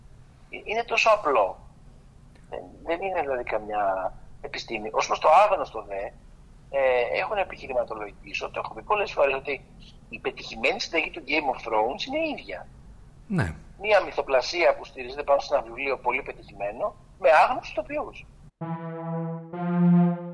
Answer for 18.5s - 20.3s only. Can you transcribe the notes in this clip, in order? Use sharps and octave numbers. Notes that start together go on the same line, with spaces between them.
E3
F3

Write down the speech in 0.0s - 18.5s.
Ε, είναι τόσο απλό. Δεν, είναι δηλαδή καμιά επιστήμη. Ω προς το άγνωστο δε, ε, έχουν επιχειρηματολογήσει, το έχω πει πολλές φορές, ότι η πετυχημένη συνταγή του Game of Thrones είναι η ίδια. Ναι. Μία μυθοπλασία που στηρίζεται πάνω σε ένα βιβλίο πολύ πετυχημένο με άγνωστους τοπιούς.